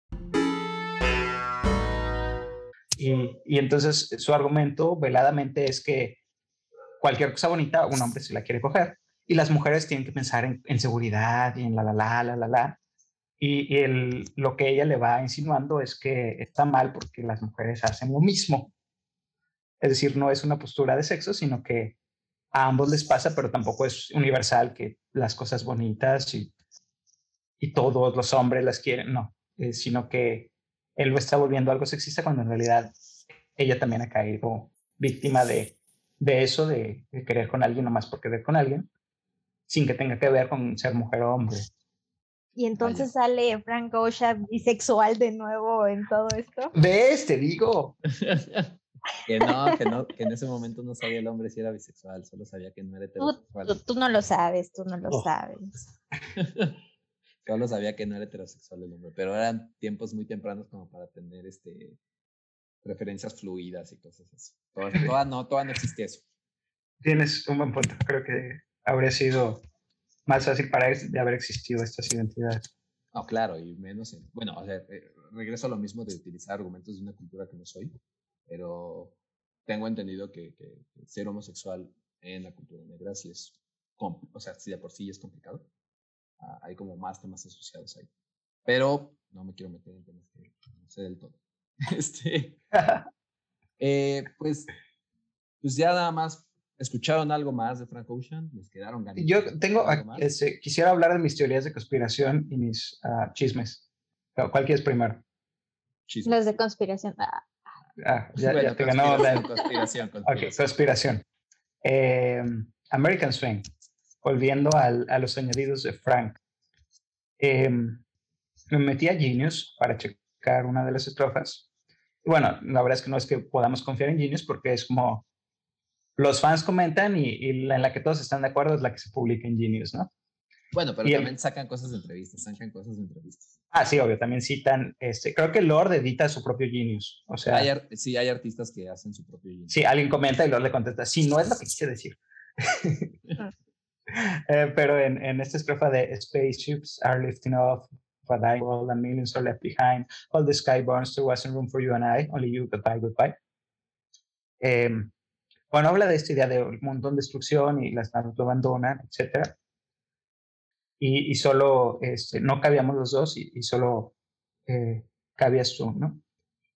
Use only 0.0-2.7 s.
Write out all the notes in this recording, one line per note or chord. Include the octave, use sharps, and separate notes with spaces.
F3
C#4 E4 G#4 A4
A#1 B2
A1 D#2 G3 D#4 A4